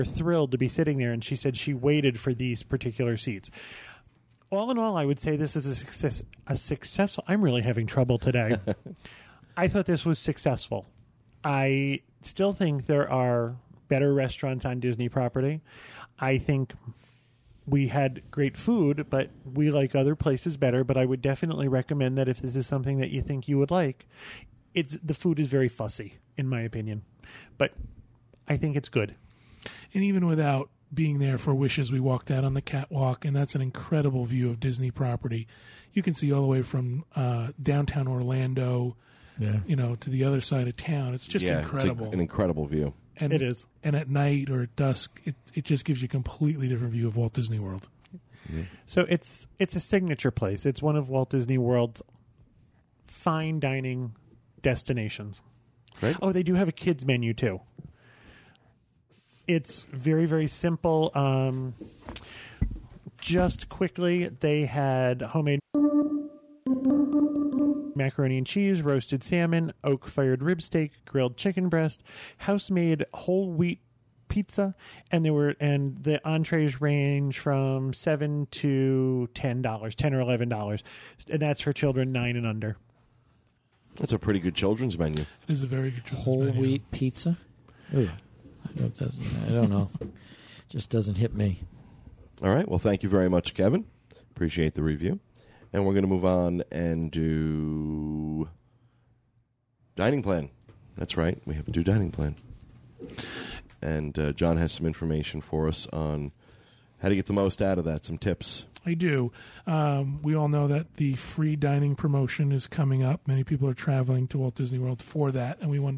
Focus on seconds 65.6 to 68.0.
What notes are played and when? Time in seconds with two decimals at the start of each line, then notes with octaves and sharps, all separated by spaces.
65.75 D4
66.67 C4
66.85 C4
66.90 D4
67.13 D4
67.36 D4
67.52 C4
67.59 D4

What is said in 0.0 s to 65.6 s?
thrilled to be sitting there, and she said she waited for these particular seats. All in all, I would say this is a success. A successful. I'm really having trouble today. I thought this was successful. I still think there are better restaurants on Disney property. I think we had great food, but we like other places better. But I would definitely recommend that if this is something that you think you would like, it's the food is very fussy, in my opinion. But I think it's good. And even without being there for wishes, we walked out on the catwalk, and that's an incredible view of Disney property. You can see all the way from uh, downtown Orlando, Yeah. you know, to the other side of town. It's just yeah, incredible. It's a- an incredible view. and It is. And at night or at dusk, it it just gives you a completely different view of Walt Disney World. So it's it's a signature place. It's one of Walt Disney World's fine dining destinations. Great. Oh, they do have a kids menu too. It's very very simple. Um, just quickly, they had homemade